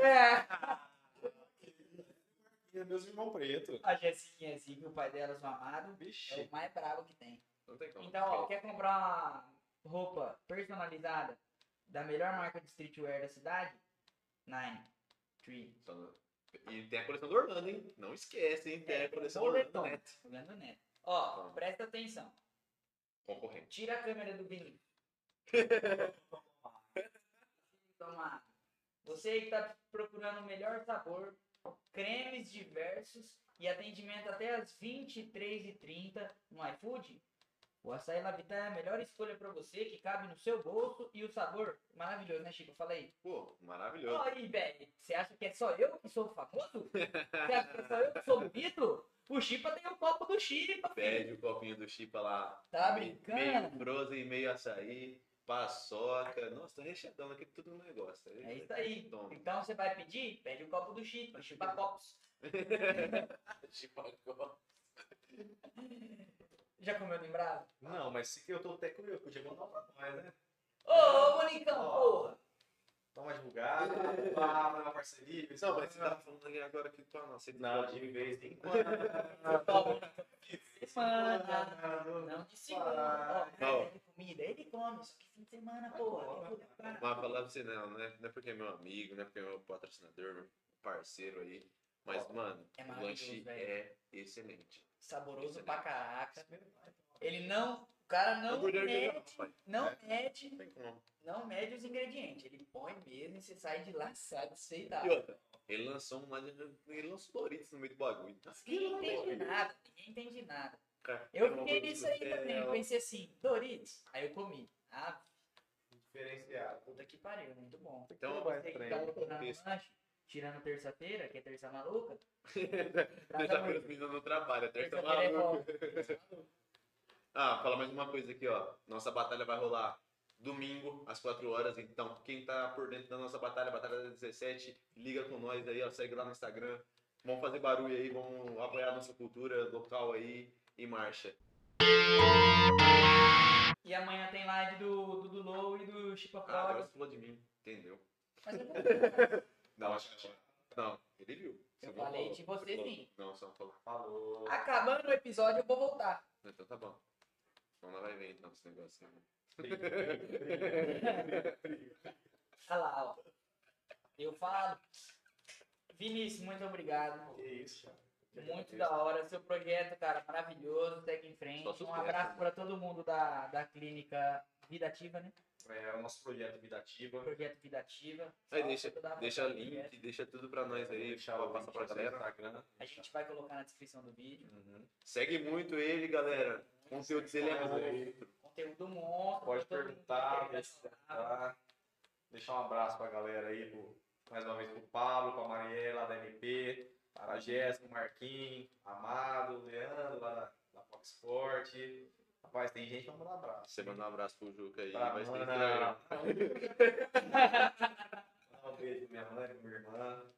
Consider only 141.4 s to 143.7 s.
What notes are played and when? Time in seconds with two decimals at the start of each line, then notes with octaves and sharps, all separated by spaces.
141.81 F3 A4
142.19 F#2 A2 E3 A#4 A#5 B5
142.79 D#3 D4 E4 A4
143.03 E3 A#3 C#6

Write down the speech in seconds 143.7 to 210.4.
E amanhã tem live do Dudu Low e do Chico Ah, agora você falou de mim, entendeu? Mas eu, Não, acho que não. Ele viu. Você eu falei falou. de você falou. sim. Não, você não falou. Falou. Acabando o episódio, eu vou voltar. Então tá bom. Então não vai ver então esse negócio. aí. Olha lá, ó. Eu falo. Vinícius, muito obrigado. Que isso, cara. Muito da hora. Seu projeto, cara, maravilhoso. Segue em frente. Um abraço né? para todo mundo da, da clínica Vida Ativa, né? É o nosso projeto Vida Ativa. Projeto Vida Ativa. Aí deixa, deixa link, projeto. deixa tudo pra nós aí, deixar pra o passar link pra no galera. Instagram. A gente vai colocar na descrição do vídeo. Uhum. Segue muito ele, galera. O conteúdo dele é monstro. Conteúdo monstro. Pode perguntar, deixa- tá? Deixar um abraço pra galera aí, pro- mais uma vez pro Pablo, pra Mariela da MP, para a Jéssica, Marquinhos, Amado, o Leandro lá da, da Fox Sport. Rapaz, tem gente pra mandar abraço. Você manda um abraço pro Juca aí, Pra vai ser Mana. Mandar um beijo pra minha mãe, pra minha irmã.